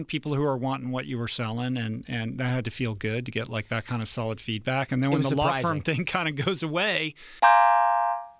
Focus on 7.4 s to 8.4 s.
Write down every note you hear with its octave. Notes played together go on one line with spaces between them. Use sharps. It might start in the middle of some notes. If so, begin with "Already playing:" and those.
F5 G#5 A#5 C6 D6 G6